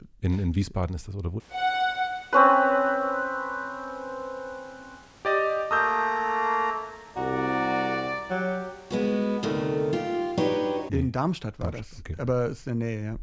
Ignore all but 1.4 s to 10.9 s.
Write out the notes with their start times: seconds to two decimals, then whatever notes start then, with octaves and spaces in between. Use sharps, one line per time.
1.54 F#5
2.33 C4 C#4 B4
5.25 G4 D5 D#5
5.71 A3 A#3 A#5 D#6 E6 G6
7.16 C2 F#4 D5 A#5
8.30 F#3 G4
8.90 G#3 B3 F#4
9.43 D2 C3 D#3 A3
9.93 F4 G4
10.37 D4 D#4 F#4 G4 B4 C#5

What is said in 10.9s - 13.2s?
In Darmstadt war Darmstadt, das. Okay. Aber es ist in der Nähe, ja.